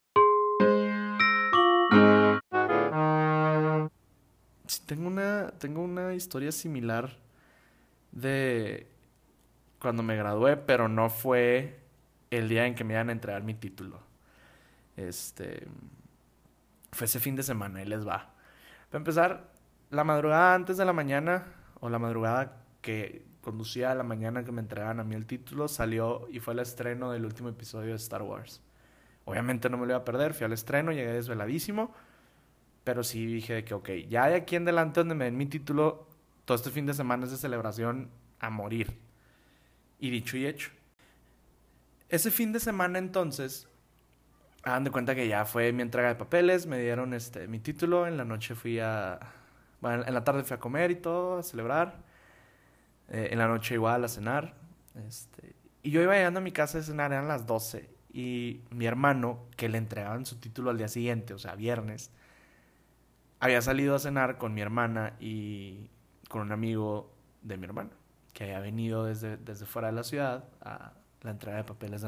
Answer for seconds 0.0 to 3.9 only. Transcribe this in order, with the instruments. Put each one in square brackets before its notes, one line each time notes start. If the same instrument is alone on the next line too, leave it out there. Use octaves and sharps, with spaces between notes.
[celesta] G#4 C6
[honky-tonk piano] G#3 C5
[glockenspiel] E6 A#6 [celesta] D7
[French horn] F4 [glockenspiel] C#6 F#7 [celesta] D6
[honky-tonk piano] G#2 C4 D#4 [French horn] G#3 [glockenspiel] F6
[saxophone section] G#2 G#3 F#4
A2 D3 B3 F4 G#4
D#3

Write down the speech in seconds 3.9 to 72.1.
tengo una, tengo una historia similar de cuando me gradué, pero no fue el día en que me iban a entregar mi título. Este fue ese fin de semana y les va. Para empezar, la madrugada antes de la mañana o la madrugada que conducía a la mañana que me entregaban a mí el título salió y fue el estreno del último episodio de Star Wars. Obviamente no me lo iba a perder, fui al estreno, llegué desveladísimo pero sí dije que, ok, ya de aquí en adelante donde me den mi título, todo este fin de semana es de celebración a morir. Y dicho y hecho. Ese fin de semana entonces, hagan de cuenta que ya fue mi entrega de papeles, me dieron este, mi título, en la noche fui a... Bueno, en la tarde fui a comer y todo, a celebrar. Eh, en la noche igual a cenar. Este, y yo iba llegando a mi casa a cenar, eran las 12. Y mi hermano, que le entregaban su título al día siguiente, o sea, viernes, había salido a cenar con mi hermana y con un amigo de mi hermana. que había venido desde, desde fuera de la ciudad a la entrega de papeles de